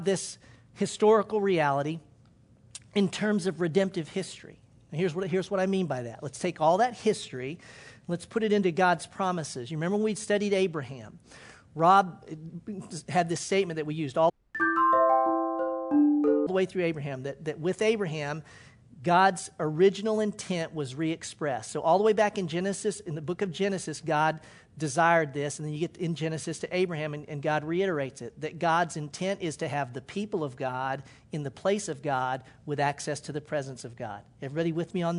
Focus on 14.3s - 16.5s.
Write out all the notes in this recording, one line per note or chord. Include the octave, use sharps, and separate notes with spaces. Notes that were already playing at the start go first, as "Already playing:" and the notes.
A6
E4 D6 G6
C6 E6
C5 E5
G5
E4
C5
D4
A4 C5